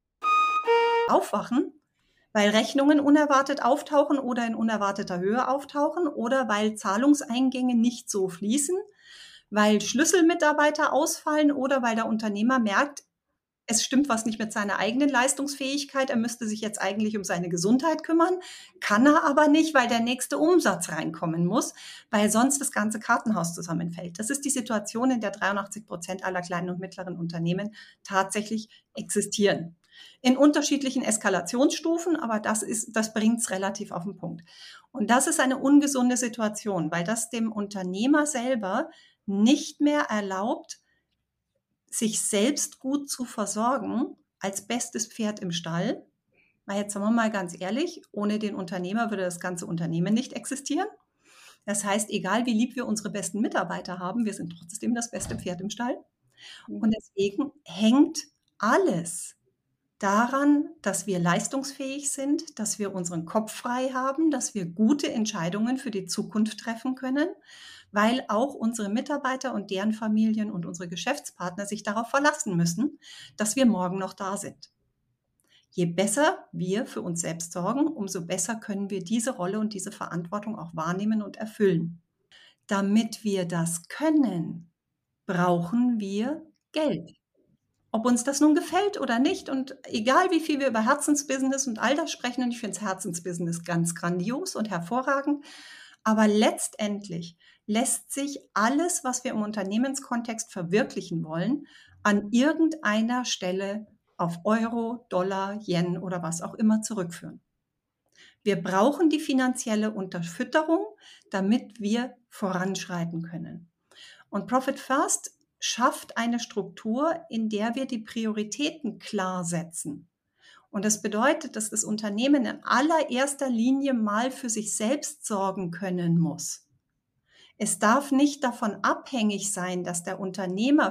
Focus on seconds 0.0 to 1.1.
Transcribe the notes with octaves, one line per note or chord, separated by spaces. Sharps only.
D#6
A#4